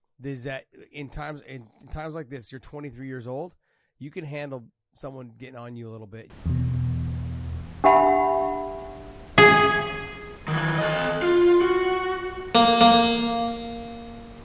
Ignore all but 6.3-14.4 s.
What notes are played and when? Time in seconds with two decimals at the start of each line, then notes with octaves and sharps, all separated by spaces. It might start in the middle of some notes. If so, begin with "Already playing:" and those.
6.46 E2 B2
7.84 D4 G4 E5 F#5 B5
9.38 G#4
10.48 D#3 E3
10.78 A4 D#5
11.22 F4
11.61 F#4
12.55 A#3
12.81 A#3